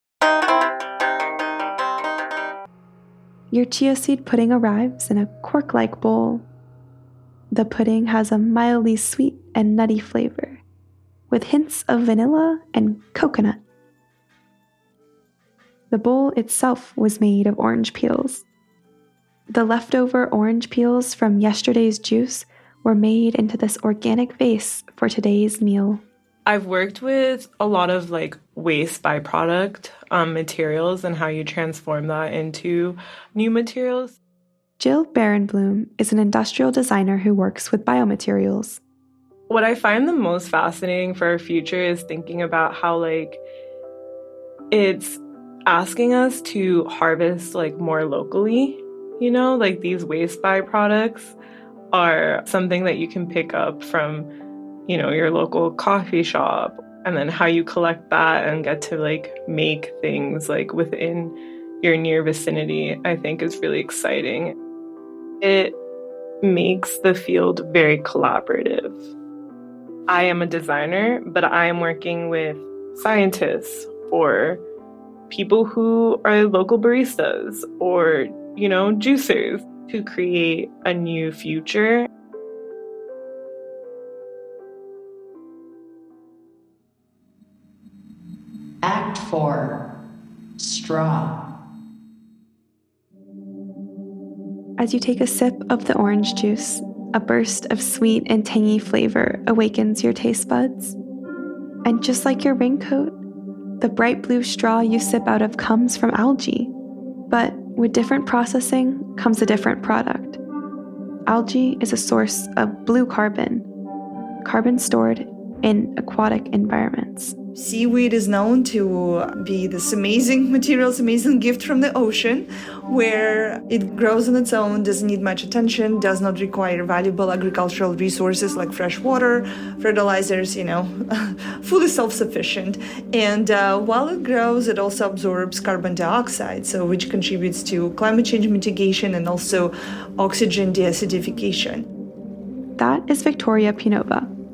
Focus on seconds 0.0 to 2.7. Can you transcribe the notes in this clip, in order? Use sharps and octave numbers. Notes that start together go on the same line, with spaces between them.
C3 D#4
D#3 F#4
C4 E4
C3
G3
C3 D#4
D#3
C3 D#4
G3
C3 C4
D#3
D#4
C3
D#4
G3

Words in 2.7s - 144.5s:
Your chia seed pudding arrives in a cork like bowl. The pudding has a mildly sweet and nutty flavor, with hints of vanilla and coconut. The bowl itself was made of orange peels. The leftover orange peels from yesterday's juice were made into this organic vase for today's meal. I've worked with a lot of like waste byproduct um, materials and how you transform that into new materials. Jill Barenblum is an industrial designer who works with biomaterials. What I find the most fascinating for our future is thinking about how like it's asking us to harvest like more locally, you know, like these waste byproducts are something that you can pick up from, you know, your local coffee shop and then how you collect that and get to like make things like within your near vicinity, I think is really exciting. It makes the field very collaborative. I am a designer, but I am working with scientists or people who are local baristas or, you know, juicers to create a new future. Act 4 Straw. As you take a sip of the orange juice, a burst of sweet and tangy flavor awakens your taste buds. And just like your raincoat, the bright blue straw you sip out of comes from algae. But with different processing comes a different product. Algae is a source of blue carbon, carbon stored in aquatic environments. Seaweed is known to be this amazing material, this amazing gift from the ocean, where it grows on its own, doesn't need much attention, does not require valuable agricultural resources like fresh water, fertilizers, you know, fully self sufficient. And uh, while it grows, it also absorbs carbon dioxide, so which contributes to climate change mitigation and also oxygen deacidification. That is Victoria Pinova,